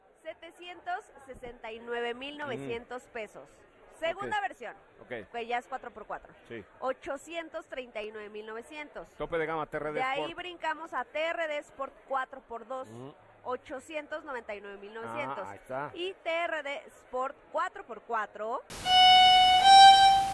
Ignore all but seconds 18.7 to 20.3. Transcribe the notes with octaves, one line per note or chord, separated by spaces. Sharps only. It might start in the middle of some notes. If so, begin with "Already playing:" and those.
F#5
G5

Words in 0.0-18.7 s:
769.900 pesos. Segunda Ok. versión, Ok, que ya es 4x4. sí. 839.900. Tope de gama TRD De ahí Sport. brincamos a TRD Sport 4x2. Ujú. 899.900. Ah, ahí está. Y TRD Sport 4x4.